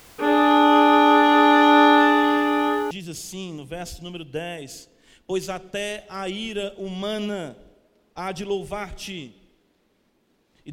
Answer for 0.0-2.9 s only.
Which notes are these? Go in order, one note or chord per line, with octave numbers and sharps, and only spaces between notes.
D4 G#4